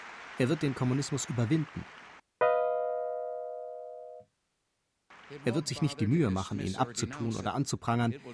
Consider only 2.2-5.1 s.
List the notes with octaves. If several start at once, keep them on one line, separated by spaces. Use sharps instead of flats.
B4 D#5 F5